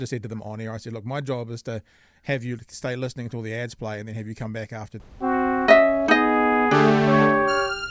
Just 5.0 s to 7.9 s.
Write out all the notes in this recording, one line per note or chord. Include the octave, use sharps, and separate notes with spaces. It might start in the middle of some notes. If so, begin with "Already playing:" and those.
C4 F#4
C#4 D#5 E5
B3 D#4 G#4 D#5
D3 A3 D4 G4
C#5
F6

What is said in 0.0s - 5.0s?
just said to them on air, I said, "Look, my job is to have you stay listening until the ads play, and then have you come back after